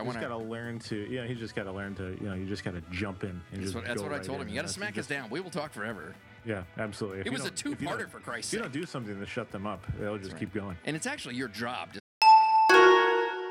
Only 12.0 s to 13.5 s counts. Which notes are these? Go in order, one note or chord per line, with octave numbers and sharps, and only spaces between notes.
A5
F#4 A#4 G#6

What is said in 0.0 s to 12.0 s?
I want to. gotta learn to, you know, he just gotta learn to, you know, you just gotta jump in and That's just what, that's what I right told him. You got to smack us just- down. We will talk forever. Yeah, absolutely. If It was a you two-parter, for Christ's If you don't do something to shut them up, they'll just keep going. And it's actually your job to